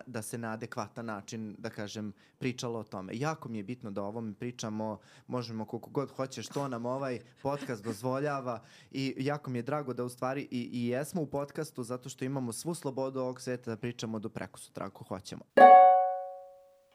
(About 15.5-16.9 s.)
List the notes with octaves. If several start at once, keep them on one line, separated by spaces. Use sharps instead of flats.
C#5 F#5